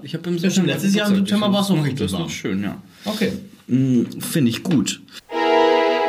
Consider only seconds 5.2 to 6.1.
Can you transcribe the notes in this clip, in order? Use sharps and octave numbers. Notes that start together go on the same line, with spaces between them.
B3 E4 G#4 A#4